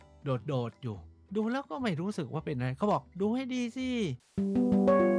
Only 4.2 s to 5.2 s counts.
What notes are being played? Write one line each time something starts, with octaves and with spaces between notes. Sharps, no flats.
G3
B3
G3
C#5
F4